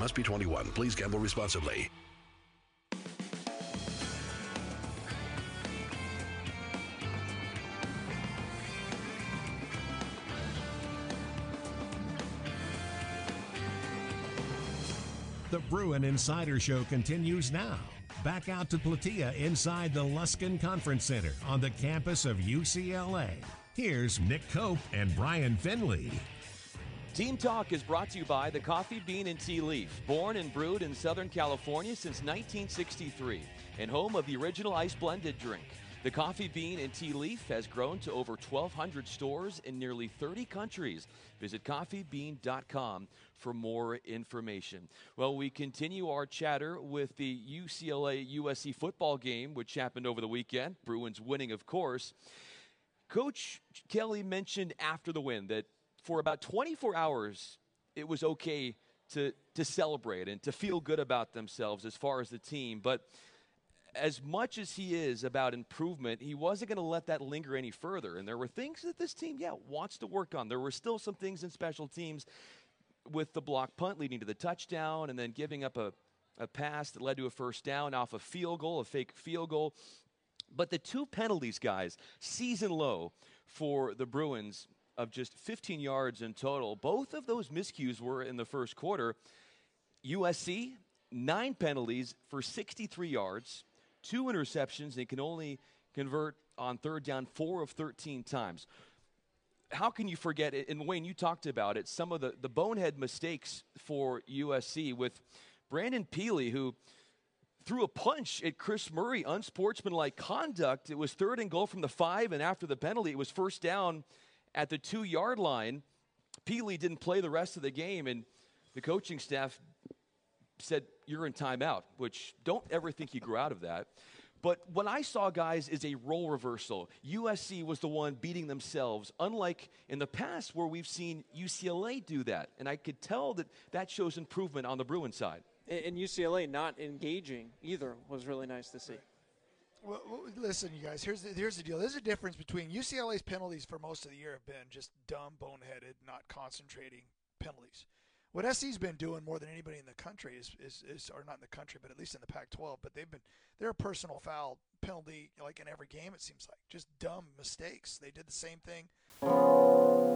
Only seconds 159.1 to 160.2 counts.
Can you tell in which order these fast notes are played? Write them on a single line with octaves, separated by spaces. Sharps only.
C#3 F3 B3